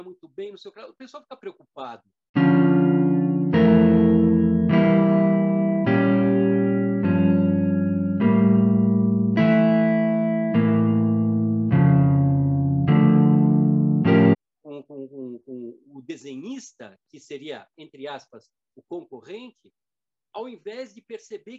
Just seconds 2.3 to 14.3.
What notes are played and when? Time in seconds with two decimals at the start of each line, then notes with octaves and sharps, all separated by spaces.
2.36 D3 F3 C#4 F4
3.53 F2 E3 A3 E4 A#4
4.69 E3 G3 A#3 E4
5.86 A#2 G3 C#4 G4
7.03 G2 F3 C#4
8.20 A2 G3 A#3
9.37 E3 A3 E4
10.54 A2 E3 A#3
11.71 F2 C#3 F3
12.88 D3 F3 A3
14.05 A2 F3 C#4 G4 A#4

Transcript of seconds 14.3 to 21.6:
com, com, com, com o desenhista, que seria, entre aspas, o concorrente, ao invés de perceber